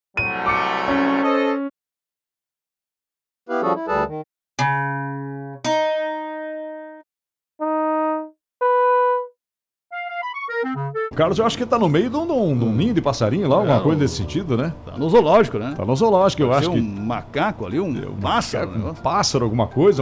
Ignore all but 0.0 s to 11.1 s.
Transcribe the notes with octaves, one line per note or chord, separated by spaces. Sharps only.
C2 F#3 A3 D#7
D6 C#7
C#4
A4 C5 D#5
B3 E4 G4 B4 F5
F3 G3 C#4 F#4 G#4 A4
E4
D2 G3 G#4 A4 B4 A5
D#3
C#3
D#4
D#4
B4
F5
F5
B5
C#6
A#4
C4
C#3
A4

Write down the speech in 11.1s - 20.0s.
Carlos, eu acho que tá no meio de um, de um, de um ninho de passarinho lá, alguma É, coisa desse sentido, né? Tá no zoológico, né? Tá no zoológico, eu Deve acho ser que. um macaco ali, um pássaro. Um pássaro, alguma coisa,